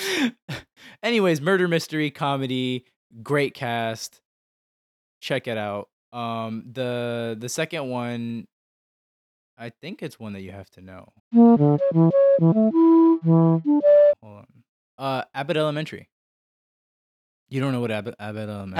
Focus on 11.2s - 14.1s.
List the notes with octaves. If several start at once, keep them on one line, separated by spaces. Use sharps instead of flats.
A#3
D3
C#5
E3
C#5
E3
A3
E4
E3
D4
D5